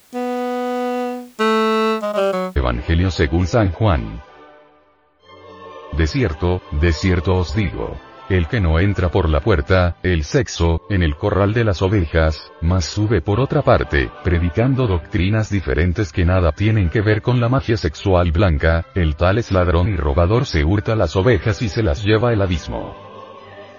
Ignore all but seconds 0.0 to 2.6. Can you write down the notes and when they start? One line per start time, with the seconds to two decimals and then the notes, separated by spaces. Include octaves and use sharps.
0.14 B3
1.40 A3
2.02 G#3
2.13 G#3
2.17 G3
2.33 F#3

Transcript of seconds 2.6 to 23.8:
Evangelio según San Juan. De cierto, de cierto os digo el que no entra por la puerta, el sexo, en el corral de las ovejas, mas sube por otra parte, predicando doctrinas diferentes que nada tienen que ver con la magia sexual blanca, el tal es ladrón y robador se hurta las ovejas y se las lleva al abismo.